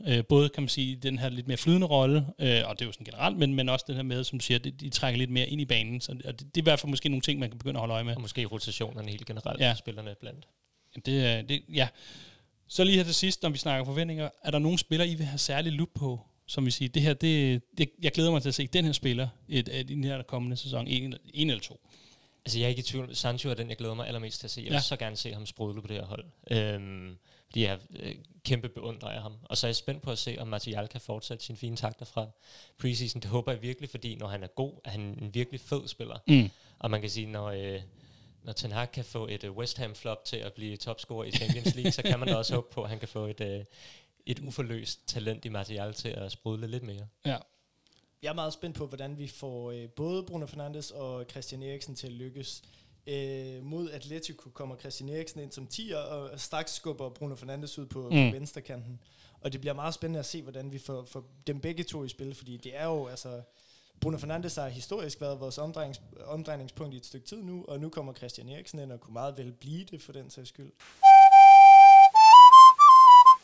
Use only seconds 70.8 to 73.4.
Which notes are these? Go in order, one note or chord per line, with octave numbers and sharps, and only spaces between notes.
G5
G5
A5
B5
C6
D6
C6
B5
C6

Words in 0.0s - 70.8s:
Uh, både kan man sige, den her lidt mere flydende rolle, uh, og det er jo sådan generelt, men, men også den her med, som du siger, de, de trækker lidt mere ind i banen. Så det, det, er i hvert fald måske nogle ting, man kan begynde at holde øje med. Og måske rotationerne helt generelt, ja. spillerne blandt. Det, det, ja. Så lige her til sidst, når vi snakker forventninger, er der nogle spillere, I vil have særlig lup på, som vi siger, det her, det, det, jeg glæder mig til at se den her spiller i, i den her kommende sæson, en, en eller to. Altså, jeg er ikke i tvivl. Sancho er den, jeg glæder mig allermest til at se. Jeg vil ja. så gerne se ham sprudle på det her hold. Øhm, fordi jeg øh, kæmpe beundrer af ham. Og så er jeg spændt på at se, om Martial kan fortsætte sine fine takter fra preseason. Det håber jeg virkelig, fordi når han er god, er han en virkelig fed spiller. Mm. Og man kan sige, når... Øh, når Ten Hag kan få et uh, West Ham flop til at blive topscorer i Champions League, så kan man da også håbe på, at han kan få et, uh, et uforløst talent i Martial til at sprudle lidt mere. Ja, jeg er meget spændt på, hvordan vi får øh, både Bruno Fernandes og Christian Eriksen til at lykkes. Øh, mod Atletico kommer Christian Eriksen ind som 10'er, og straks skubber Bruno Fernandes ud på, mm. på venstrekanten. Og det bliver meget spændende at se, hvordan vi får, får dem begge to i spil, fordi det er jo, altså, Bruno Fernandes har historisk været vores omdrejnings, omdrejningspunkt i et stykke tid nu, og nu kommer Christian Eriksen ind og kunne meget vel blive det for den sags skyld.